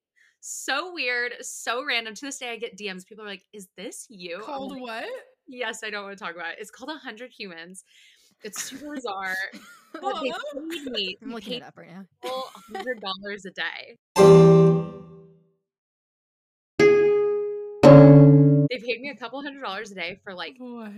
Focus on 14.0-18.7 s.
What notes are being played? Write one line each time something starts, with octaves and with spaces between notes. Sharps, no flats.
E2 G3 G4 C5 A5
G#4
D3 C#4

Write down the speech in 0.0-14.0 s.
So weird, so random. To this day, I get DMs. People are like, "Is this you?" Called like, what? yes, I don't want to talk about it. It's called 100 Humans. It's super bizarre. But Oh. they paid me. I'm looking it up right now. hundred dollars a day.